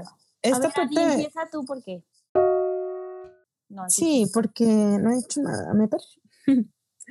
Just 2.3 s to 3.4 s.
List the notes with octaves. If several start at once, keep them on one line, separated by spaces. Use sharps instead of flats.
F#4 D#5 F5